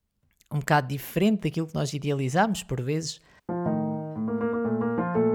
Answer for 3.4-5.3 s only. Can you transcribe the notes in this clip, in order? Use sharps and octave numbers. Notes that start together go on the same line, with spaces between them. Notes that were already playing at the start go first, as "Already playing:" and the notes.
F3 F4
A2 D#3 D#4
A2
A#3
A#3
A#3
A#2 A3
A#3
F3 F4
A#2 A3 A4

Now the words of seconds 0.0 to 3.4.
um bocado diferente daquilo que nós idealizamos por vezes,